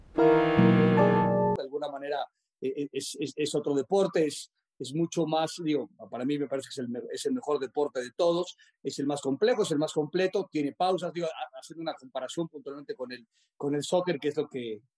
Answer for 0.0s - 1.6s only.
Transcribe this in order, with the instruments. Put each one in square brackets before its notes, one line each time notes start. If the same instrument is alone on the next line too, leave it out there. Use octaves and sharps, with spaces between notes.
[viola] D#3 E3 [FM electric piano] E4 A#4 F5
[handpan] B2 F#3 A#3
[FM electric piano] G#4 D5 A5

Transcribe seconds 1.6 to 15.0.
De alguna manera, eh, es, es, es, otro deporte, es, es mucho más, digo, para mí me parece que es el, es el, mejor deporte de todos, es el más complejo, es el más completo, tiene pausas, digo, haciendo una comparación puntualmente con el, con el soccer, que es lo que,